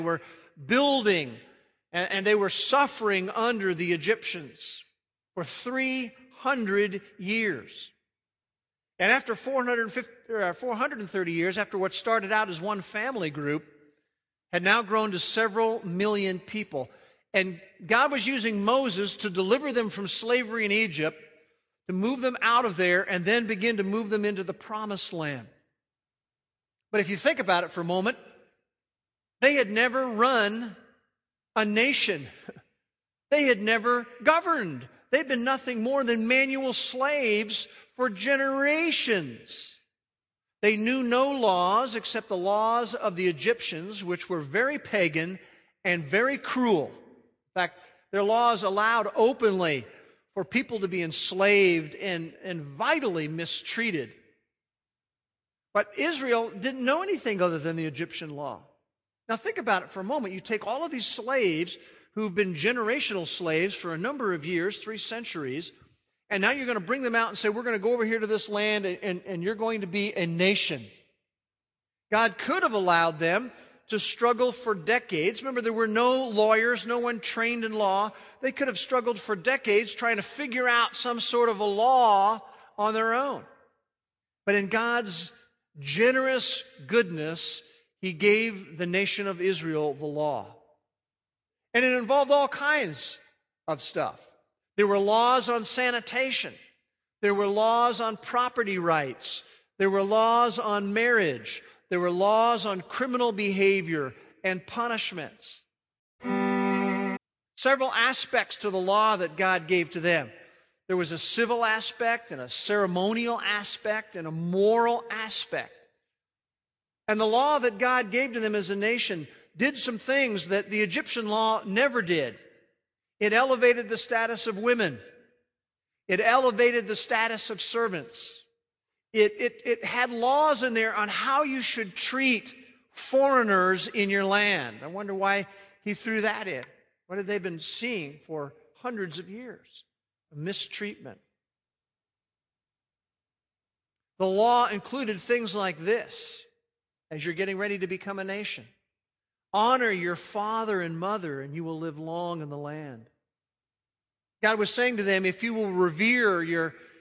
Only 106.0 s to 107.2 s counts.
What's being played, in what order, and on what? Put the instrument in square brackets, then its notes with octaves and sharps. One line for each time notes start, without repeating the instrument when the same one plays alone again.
[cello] G3 B3